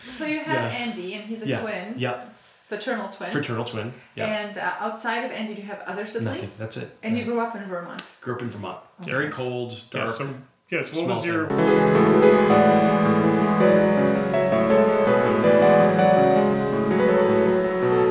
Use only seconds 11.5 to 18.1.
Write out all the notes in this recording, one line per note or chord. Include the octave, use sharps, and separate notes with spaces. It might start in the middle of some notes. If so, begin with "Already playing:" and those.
Already playing: C#3 G#3 F#4 A4
E3
G#4 B4
G#3
A2 F#4 A4
E3
G#4 B4
G#3
A2 D5 F#5
E3
G#3
A2
E3
G#3
F#3 B4 D5
F#3
C#3
F#3
F#3 C#5 E5
A2 C#5 E5
G#3 A4 C#5
G#3
B2 G#4 B4
A2
E3 B4 D5
G#3 D5 F#5
F#3
F#3 D5 F#5
C#3
G#3
G#3
A2
F#3 C#5
B4
F#3 A4 C#5
A2
F#3
F#3
B2
A4